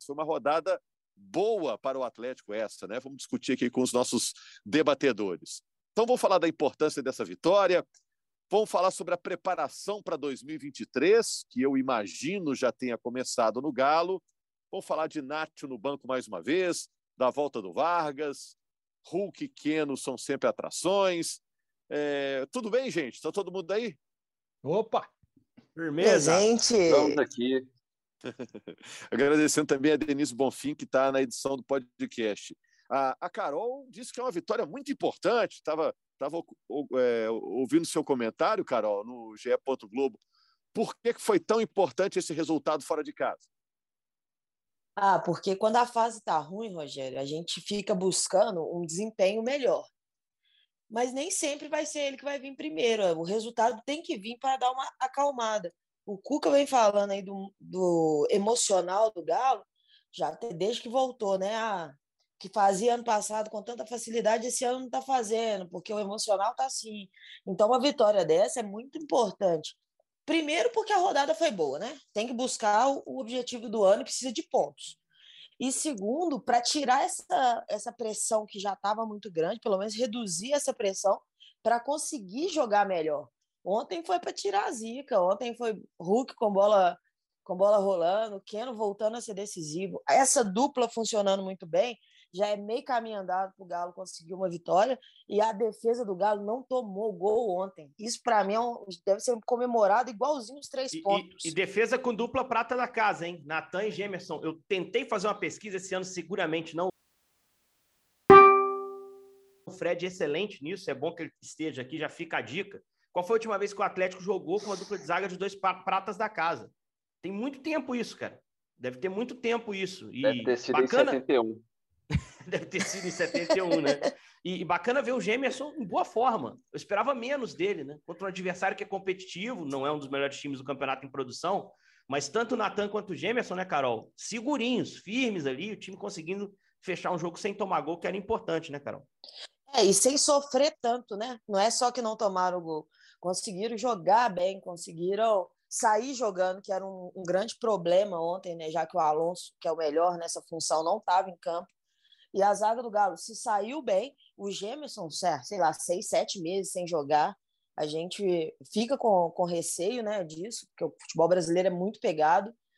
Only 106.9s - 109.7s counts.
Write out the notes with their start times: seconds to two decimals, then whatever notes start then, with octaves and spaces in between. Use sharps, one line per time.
108.30 G4